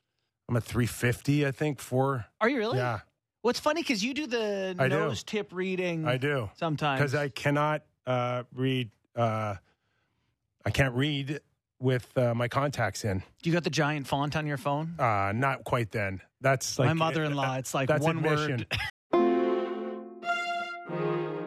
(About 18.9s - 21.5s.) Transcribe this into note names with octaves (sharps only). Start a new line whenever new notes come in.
A3 C4 F4 F#4
F5
D#3 F3 G#4